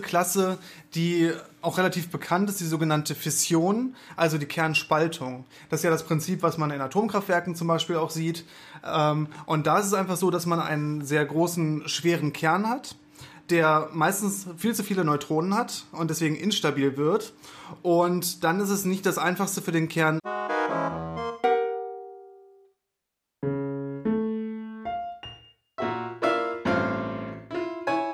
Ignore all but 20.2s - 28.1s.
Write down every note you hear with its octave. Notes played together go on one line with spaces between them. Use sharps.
G#3 F#4
D#4 F#4 A#4 B4 F5 G#5
E3 F3 G#3 C#4 E4
E2
A#3 C6
G4 A#4 F#5
C#3
A3
F5
F7
A#2 F#4 E5
A#3 E4 F4 D5 E5 F5
A1 G2 C4 F4 F5
E4 F4
E4 C#5 G#5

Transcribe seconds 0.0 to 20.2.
Klasse, die auch relativ bekannt ist, die sogenannte Fission, also die Kernspaltung. Das ist ja das Prinzip, was man in Atomkraftwerken zum Beispiel auch sieht. Ähm, und da ist es einfach so, dass man einen sehr großen, schweren Kern hat der meistens viel zu viele Neutronen hat und deswegen instabil wird. Und dann ist es nicht das Einfachste für den Kern,